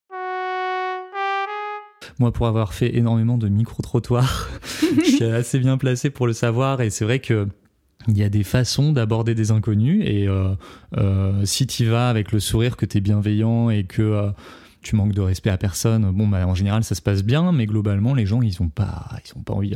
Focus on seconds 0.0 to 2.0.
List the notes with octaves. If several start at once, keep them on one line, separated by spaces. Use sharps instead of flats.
F#4
G4
G#4